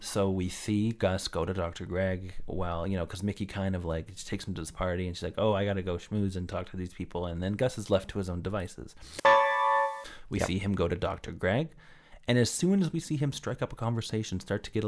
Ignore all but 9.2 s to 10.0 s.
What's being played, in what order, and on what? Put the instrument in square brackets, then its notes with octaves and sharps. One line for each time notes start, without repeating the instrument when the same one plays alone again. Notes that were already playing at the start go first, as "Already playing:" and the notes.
[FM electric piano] C#5 A5 B5 C#6 D6 A6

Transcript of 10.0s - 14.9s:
We see him go to Dr. Greg. And as soon as we see him strike up a conversation, start to get a